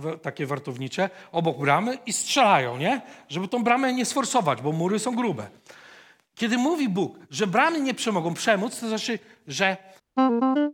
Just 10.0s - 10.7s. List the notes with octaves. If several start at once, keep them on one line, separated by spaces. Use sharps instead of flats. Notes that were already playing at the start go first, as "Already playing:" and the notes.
C4
A#3
C4
D4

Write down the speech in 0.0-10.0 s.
takie wartownicze, obok bramy i strzelają, nie? Żeby tą bramę nie sforsować, bo mury są grube. Kiedy mówi Bóg, że bramy nie przemogą przemóc, to znaczy, że